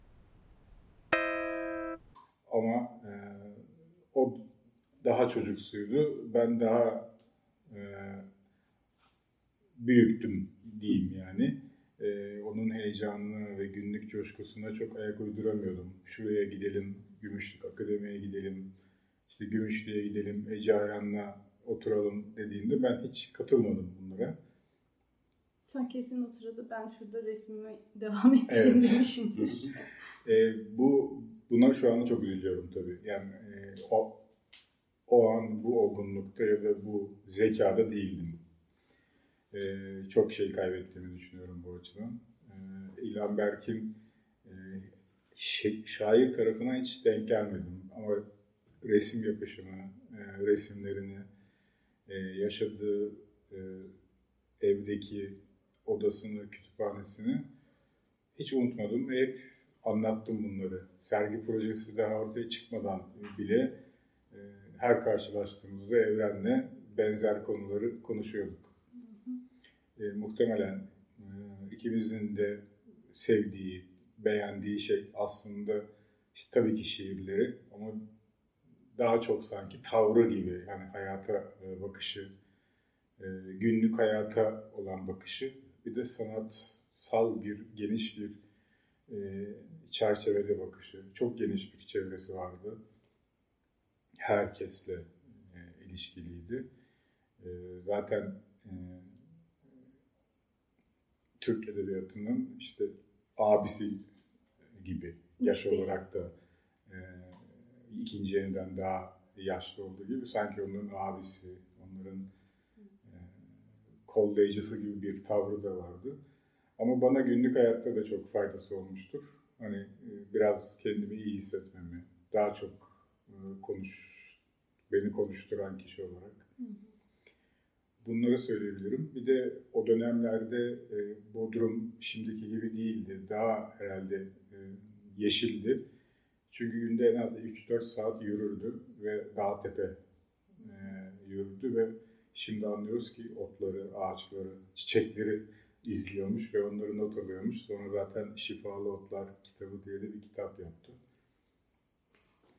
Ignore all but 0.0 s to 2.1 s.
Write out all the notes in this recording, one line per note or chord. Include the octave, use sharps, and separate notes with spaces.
E4 C5 D#5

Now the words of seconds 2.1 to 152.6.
Ama e, o daha çocuksuydu. Ben daha e, büyüktüm diyeyim yani. E, onun heyecanını ve günlük coşkusuna çok ayak uyduramıyordum. Şuraya gidelim, Gümüşlük Akademi'ye gidelim, işte Gümüşlü'ye gidelim, Ece Ayan'la oturalım dediğinde ben hiç katılmadım bunlara. Sen kesin o sırada ben şurada resmime devam edeceğim evet. demişimdir. e, bu buna şu an çok üzülüyorum tabii. Yani e, o o an bu olgunlukta ya da bu zekada değildim. E, çok şey kaybettiğimi düşünüyorum bu açıdan. E, İlhan Berk'in e, şey, şair tarafına hiç denk gelmedim. Ama resim yapışını, e, resimlerini, e, yaşadığı e, evdeki odasını, kütüphanesini hiç unutmadım hep anlattım bunları. Sergi projesi daha ortaya çıkmadan bile e, her karşılaştığımızda evrenle benzer konuları konuşuyorduk. E, muhtemelen e, ikimizin de sevdiği, beğendiği şey aslında işte tabii ki şiirleri ama daha çok sanki tavrı gibi yani hayata e, bakışı, e, günlük hayata olan bakışı bir de sanatsal bir geniş bir e, çerçevede bakışı. Çok geniş bir çevresi vardı. Herkesle e, ilişkiliydi. E, zaten e, Türk Edebiyatı'nın işte abisi gibi yaş olarak da e, ikinci yeniden daha yaşlı olduğu gibi sanki onların abisi, onların e, kollayıcısı gibi bir tavrı da vardı. Ama bana günlük hayatta da çok faydası olmuştur. Hani e, biraz kendimi iyi hissetmemi, daha çok e, konuş, beni konuşturan kişi olarak. Bunları söyleyebilirim. Bir de o dönemlerde e, Bodrum şimdiki gibi değildi. Daha herhalde yeşildi. Çünkü günde en az 3-4 saat yürürdü ve dağ tepe yürüdü ve şimdi anlıyoruz ki otları, ağaçları, çiçekleri izliyormuş ve onları not alıyormuş. Sonra zaten Şifalı Otlar kitabı diye de bir kitap yaptı.